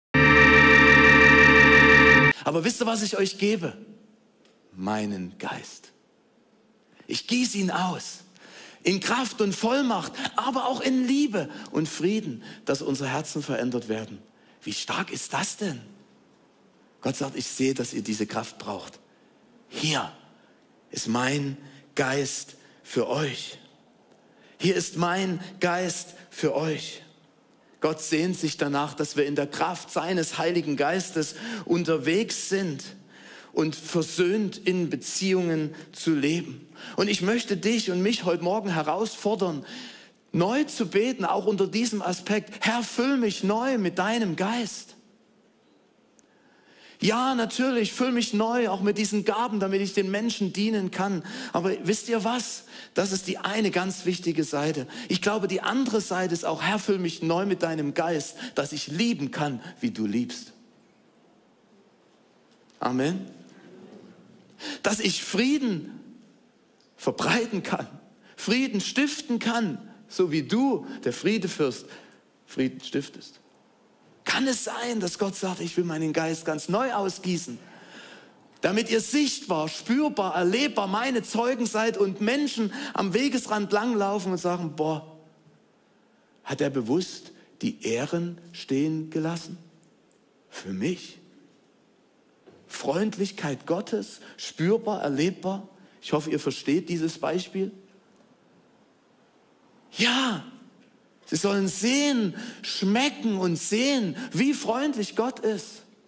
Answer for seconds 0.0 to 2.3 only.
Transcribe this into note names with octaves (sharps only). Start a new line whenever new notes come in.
D2 C4 A4 A#5 D6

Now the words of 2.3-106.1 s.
Aber wisst ihr, was ich euch gebe? Meinen Geist. Ich gieße ihn aus in Kraft und Vollmacht, aber auch in Liebe und Frieden, dass unsere Herzen verändert werden. Wie stark ist das denn? Gott sagt, ich sehe, dass ihr diese Kraft braucht. Hier ist mein Geist für euch. Hier ist mein Geist für euch. Gott sehnt sich danach, dass wir in der Kraft seines Heiligen Geistes unterwegs sind und versöhnt in Beziehungen zu leben. Und ich möchte dich und mich heute Morgen herausfordern, neu zu beten, auch unter diesem Aspekt. Herr, füll mich neu mit deinem Geist. Ja, natürlich, füll mich neu, auch mit diesen Gaben, damit ich den Menschen dienen kann. Aber wisst ihr was? Das ist die eine ganz wichtige Seite. Ich glaube, die andere Seite ist auch, Herr, füll mich neu mit deinem Geist, dass ich lieben kann, wie du liebst. Amen dass ich Frieden verbreiten kann, Frieden stiften kann, so wie du, der Friedefürst, Frieden stiftest. Kann es sein, dass Gott sagt, ich will meinen Geist ganz neu ausgießen, damit ihr sichtbar, spürbar, erlebbar meine Zeugen seid und Menschen am Wegesrand langlaufen und sagen, boah, hat er bewusst die Ehren stehen gelassen? Für mich? Freundlichkeit Gottes spürbar, erlebbar? Ich hoffe, ihr versteht dieses Beispiel. Ja, sie sollen sehen, schmecken und sehen, wie freundlich Gott ist